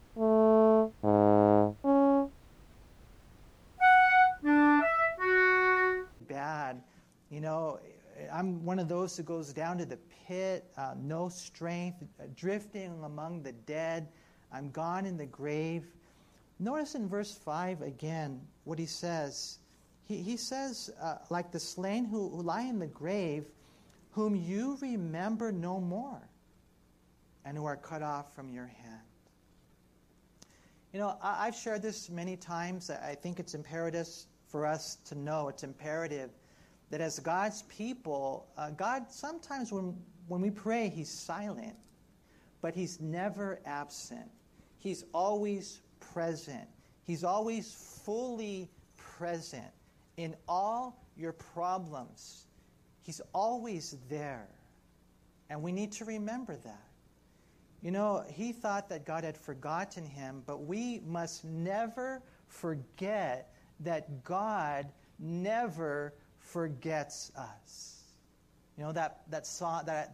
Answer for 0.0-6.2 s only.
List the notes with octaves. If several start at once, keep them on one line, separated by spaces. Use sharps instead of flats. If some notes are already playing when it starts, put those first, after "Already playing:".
A3
G#2
C#4
F#5
D4
E5
F#4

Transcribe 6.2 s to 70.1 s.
bad. You know, I'm one of those who goes down to the pit, uh, no strength, drifting among the dead. I'm gone in the grave. Notice in verse 5 again what he says. He, he says, uh, like the slain who, who lie in the grave, whom you remember no more, and who are cut off from your hand. You know, I, have shared this many times. I think it's imperative for us to know, it's imperative that as God's people, uh, God sometimes when, when we pray, He's silent, but He's never absent. He's always present. He's always fully present in all your problems. He's always there. And we need to remember that. You know, he thought that God had forgotten him, but we must never forget that God never forgets us. You know, that, that, song, that,